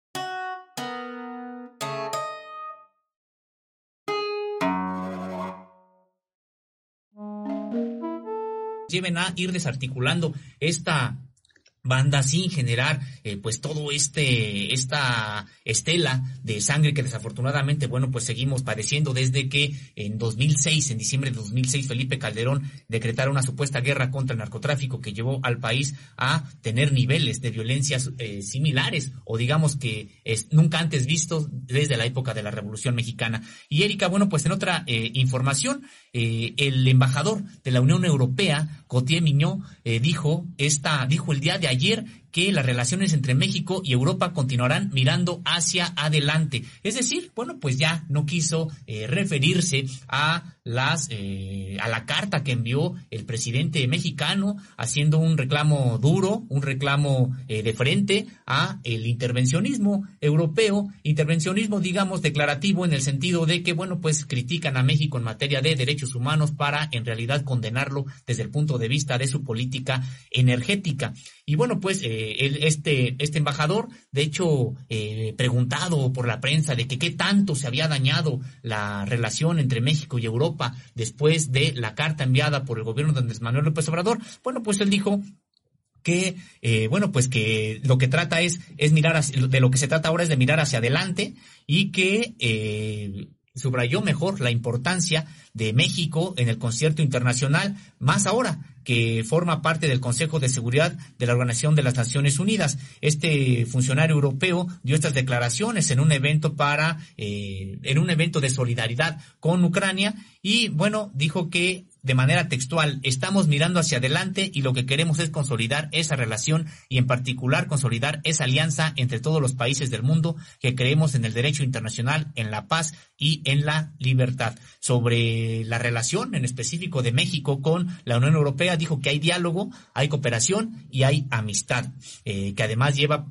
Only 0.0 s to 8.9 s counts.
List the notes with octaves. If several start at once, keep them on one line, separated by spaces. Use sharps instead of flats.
F#4
B3 A#4
C#3 A3
D#5
G#4
F#2
G#3
C#4 E5
A#3 A#4 D#5
E4
A4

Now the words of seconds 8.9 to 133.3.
lleven a ir desarticulando esta banda sin generar eh, pues todo este esta estela de sangre que desafortunadamente bueno pues seguimos padeciendo desde que en 2006 en diciembre de 2006 Felipe Calderón decretara una supuesta guerra contra el narcotráfico que llevó al país a tener niveles de violencia eh, similares o digamos que es nunca antes vistos desde la época de la Revolución Mexicana. Y Erika bueno pues en otra eh, información el embajador de la Unión Europea Cotier Miñó dijo esta dijo el día de ayer que las relaciones entre México y Europa continuarán mirando hacia adelante. Es decir, bueno, pues ya no quiso eh, referirse a las eh, a la carta que envió el presidente mexicano haciendo un reclamo duro, un reclamo eh, de frente a el intervencionismo europeo, intervencionismo digamos declarativo en el sentido de que bueno, pues critican a México en materia de derechos humanos para en realidad condenarlo desde el punto de vista de su política energética. Y bueno, pues eh, este, este embajador, de hecho, eh, preguntado por la prensa de que qué tanto se había dañado la relación entre México y Europa después de la carta enviada por el gobierno de Andrés Manuel López Obrador, bueno, pues él dijo que, eh, bueno, pues que lo que trata es, es mirar, hacia, de lo que se trata ahora es de mirar hacia adelante y que, eh, subrayó mejor la importancia de México en el concierto internacional, más ahora que forma parte del Consejo de Seguridad de la Organización de las Naciones Unidas. Este funcionario europeo dio estas declaraciones en un evento para, eh, en un evento de solidaridad con Ucrania y bueno, dijo que de manera textual, estamos mirando hacia adelante y lo que queremos es consolidar esa relación y en particular consolidar esa alianza entre todos los países del mundo que creemos en el derecho internacional, en la paz y en la libertad. Sobre la relación en específico de México con la Unión Europea, dijo que hay diálogo, hay cooperación y hay amistad, eh, que además lleva,